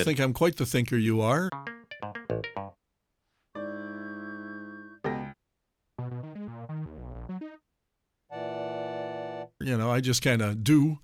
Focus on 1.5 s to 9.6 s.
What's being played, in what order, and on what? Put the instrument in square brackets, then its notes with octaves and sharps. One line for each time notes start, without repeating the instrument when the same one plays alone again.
[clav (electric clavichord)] C#3
A#3
D5
G#2
A#3
A1
A#4
G2
[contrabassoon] G#2 [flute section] E4 C#6 G6 [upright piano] D5
[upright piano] C#2 G5 A#6 [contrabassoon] B2 [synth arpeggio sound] G4 A4
[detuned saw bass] B2
B2
D#3
G#3
A#2
D#3
D#2
B1
A#1
F#3
D#4
[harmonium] A#2 E3 D5 F#5 A5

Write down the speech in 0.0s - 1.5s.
think I'm quite the thinker you are.